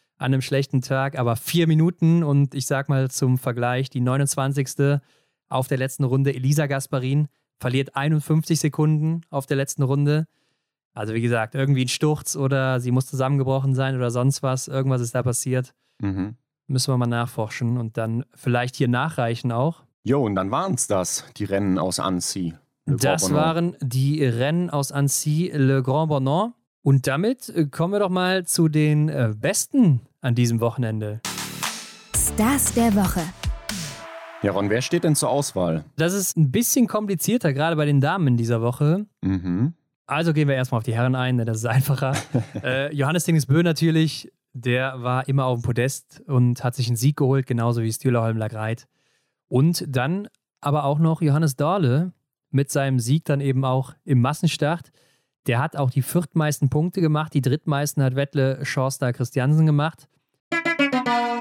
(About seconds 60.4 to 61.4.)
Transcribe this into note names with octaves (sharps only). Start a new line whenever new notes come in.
E4
E4
C#4
B3
A#3